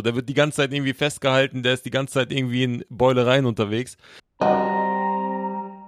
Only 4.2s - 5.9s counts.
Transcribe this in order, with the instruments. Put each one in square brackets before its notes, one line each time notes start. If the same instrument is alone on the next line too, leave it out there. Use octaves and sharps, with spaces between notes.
[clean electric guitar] G3 [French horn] C4 [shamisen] F#4 D#5 [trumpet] A#5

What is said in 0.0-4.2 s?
Der wird die ganze Zeit irgendwie festgehalten, der ist die ganze Zeit irgendwie in Beulereien unterwegs